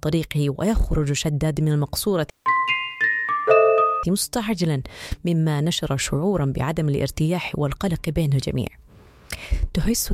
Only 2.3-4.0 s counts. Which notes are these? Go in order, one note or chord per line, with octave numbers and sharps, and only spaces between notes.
C6 B6
C7 D#7 F7
A6 A#6
D6
A4 C5 D#5 E5 D#6 E7
D#6